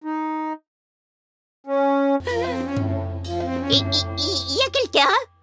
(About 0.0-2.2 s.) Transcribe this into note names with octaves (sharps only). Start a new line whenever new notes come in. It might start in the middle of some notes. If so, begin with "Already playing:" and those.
D#4
C#4